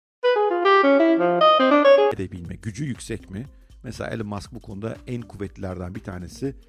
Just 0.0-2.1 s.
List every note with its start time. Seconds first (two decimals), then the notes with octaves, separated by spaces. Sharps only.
0.24 B4
0.36 G#4
0.50 F4
0.65 G4
0.83 C#4
0.99 E4
1.19 F3
1.41 D#5
1.59 C4
1.71 D4
1.84 C#5
1.98 G#4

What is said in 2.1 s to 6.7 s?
edebilme. Gücü yüksek mi? Mesela Elon Musk bu konuda en kuvvetlilerden bir tanesi